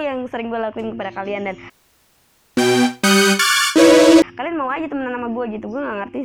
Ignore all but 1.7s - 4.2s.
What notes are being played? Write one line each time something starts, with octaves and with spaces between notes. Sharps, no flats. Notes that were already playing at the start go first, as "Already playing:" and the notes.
B2 G5
G3 D#6 F#6 G6 C#7
C#6 D6 F6 F#6 G#6 A6
D#4 E4 B4 C#5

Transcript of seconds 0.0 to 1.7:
yang sering gue lakuin kepada kalian. Dan